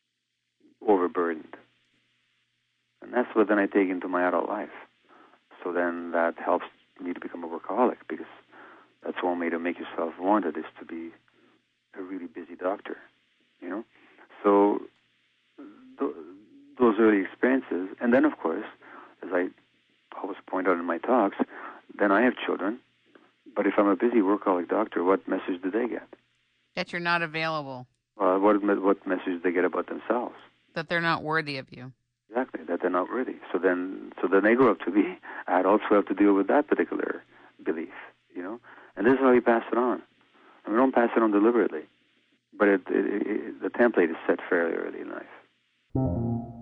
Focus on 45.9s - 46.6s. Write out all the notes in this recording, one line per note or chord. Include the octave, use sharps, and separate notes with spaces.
C3
F2
A#2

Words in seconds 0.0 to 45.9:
overburdened. And that's what then I take into my adult life. So then that helps me to become a workaholic because that's one way to make yourself wanted is to be a really busy doctor, you know. So th- those early experiences, and then of course, as I always point out in my talks, then I have children. But if I'm a busy workaholic doctor, what message do they get? That you're not available. Well, what what message do they get about themselves? That they're not worthy of you. Exactly, that they're not worthy. So then, so then they grow up to be adults who have to deal with that particular belief, you know. And this is how we pass it on. And we don't pass it on deliberately, but it, it, it, the template is set fairly early in life.